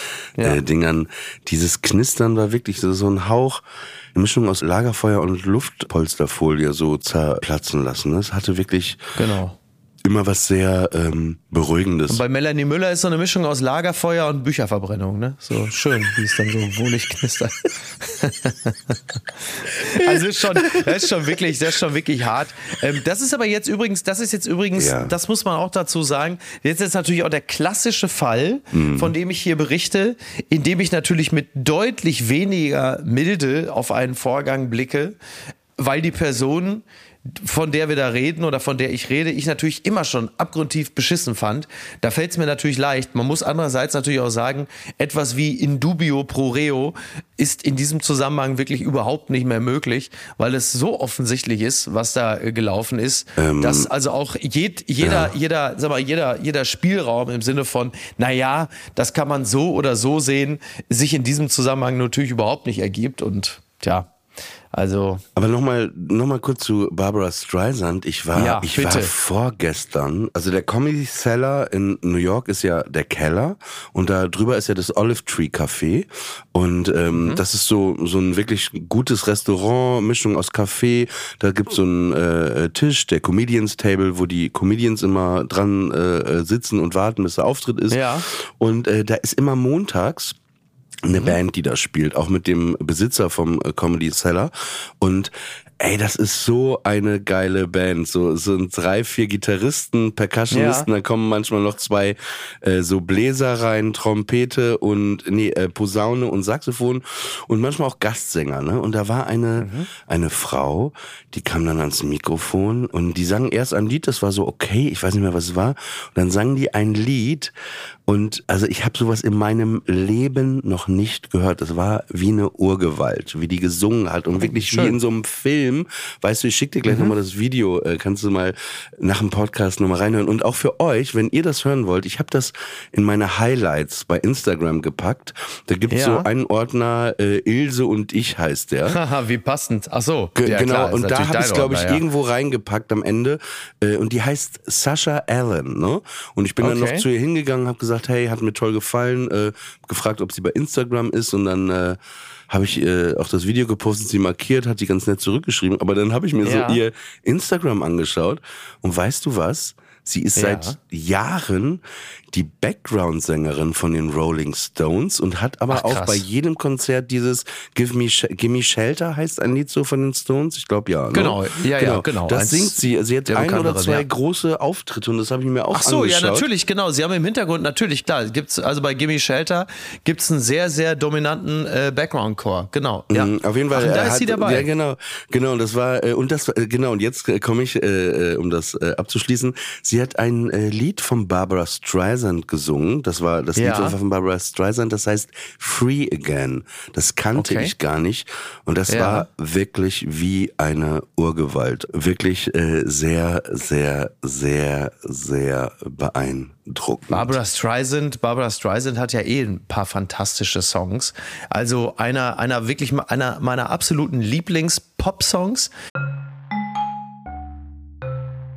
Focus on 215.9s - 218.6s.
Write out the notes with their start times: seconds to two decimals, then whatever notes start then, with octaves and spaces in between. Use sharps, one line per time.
215.95 C#3
216.51 G#3
216.75 G#5
217.26 D2
218.02 C3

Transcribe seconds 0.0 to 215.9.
Ja. äh, Dingern. Dieses Knistern war wirklich so, so ein Hauch, eine Mischung aus Lagerfeuer und Luftpolsterfolie so zerplatzen lassen. ne? Es hatte wirklich Genau. Immer was sehr ähm, Beruhigendes. Bei Melanie Müller ist so eine Mischung aus Lagerfeuer und Bücherverbrennung, ne? So schön, wie es dann so wohlig knistert. also ist schon, das ist schon wirklich, das ist schon wirklich hart. Ähm, das ist aber jetzt übrigens, das ist jetzt übrigens, Ja. das muss man auch dazu sagen. Jetzt ist natürlich auch der klassische Fall, von dem ich hier berichte, in dem ich natürlich mit deutlich weniger Milde auf einen Vorgang blicke, weil die Person von der wir da reden oder von der ich rede, ich natürlich immer schon abgrundtief beschissen fand. Da fällt es mir natürlich leicht. Man muss andererseits natürlich auch sagen, etwas wie in dubio pro reo ist in diesem Zusammenhang wirklich überhaupt nicht mehr möglich, weil es so offensichtlich ist, was da äh, gelaufen ist, dass also auch jed, jeder, jeder, sag mal, jeder, jeder Spielraum im Sinne von, na ja, das kann man so oder so sehen, sich in diesem Zusammenhang natürlich überhaupt nicht ergibt und tja, Also. Aber nochmal noch mal kurz zu Barbara Streisand. Ich war, Ja, ich bitte. war vorgestern, also der Comedy Cellar in New York ist ja der Keller und da drüber ist ja das Olive Tree Café. Und ähm, Mhm. das ist so, so ein wirklich gutes Restaurant, Mischung aus Café. Da gibt's so einen äh, Tisch, der Comedians Table, wo die Comedians immer dran äh, sitzen und warten, bis der Auftritt ist. Ja. Und äh, da ist immer montags eine Band, die da spielt, auch mit dem Besitzer vom äh, Comedy Cellar. Und ey, das ist so eine geile Band. So sind drei, vier Gitarristen, Percussionisten, Ja. da kommen manchmal noch zwei äh, so Bläser rein, Trompete und nee, äh, Posaune und Saxophon und manchmal auch Gastsänger. Ne? Und da war eine eine Frau, die kam dann ans Mikrofon und die sang erst ein Lied, das war so okay, ich weiß nicht mehr, was es war. Und dann sang die ein Lied und also ich habe sowas in meinem Leben noch nicht gehört. Das war wie eine Urgewalt, wie die gesungen hat und wirklich wie schön. in so einem Film. Weißt du, ich schicke dir gleich nochmal das Video, äh, kannst du mal nach dem Podcast nochmal reinhören. Und auch für euch, wenn ihr das hören wollt, ich habe das in meine Highlights bei Instagram gepackt. Da gibt's Ja. so einen Ordner, äh, Ilse und ich heißt der. Haha, wie passend. Ach so. Ge- ja, genau, klar, und da habe ich glaube ich, ja. irgendwo reingepackt am Ende. Äh, und die heißt Sasha Allen, ne? Und ich bin dann Okay. noch zu ihr hingegangen, habe gesagt, hey, hat mir toll gefallen, äh, gefragt, ob sie bei Instagram ist und dann äh, habe ich äh, auch das Video gepostet, sie markiert, hat sie ganz nett zurückgeschrieben. Aber dann habe ich mir Ja. so ihr Instagram angeschaut und weißt du was? Sie ist Ja. seit Jahren die Background-Sängerin von den Rolling Stones und hat aber Ach, auch bei jedem Konzert dieses Give Me, Sh- Give Me Shelter heißt ein Lied so von den Stones. Ich glaube ja. Ne? Genau, ja, ja, genau. Das Eins singt sie. Sie hat ein oder zwei ja. große Auftritte und das habe ich mir auch Ach so, ja, natürlich, genau. Sie haben im Hintergrund, natürlich, klar, gibt's, also bei Gimme Shelter gibt's einen sehr, sehr dominanten äh, Background-Core. Genau. Ja. Mhm, Auf jeden Fall. Ach, und da er ist hat, sie dabei. Ja, genau, genau. Und das war äh, und das äh, genau. Und jetzt äh, komme ich, äh, äh, um das äh, abzuschließen. Sie hat ein äh, Lied von Barbara Streisand gesungen. Das war das Ja. Lied war von Barbara Streisand. Das heißt Free Again. Das kannte Okay. ich gar nicht. Und das Ja. war wirklich wie eine Urgewalt. Wirklich äh, sehr, sehr, sehr, sehr beeindruckend. Barbara Streisand, Barbara Streisand hat ja eh ein paar fantastische Songs. Also einer, einer wirklich einer meiner absoluten Lieblings-Pop-Songs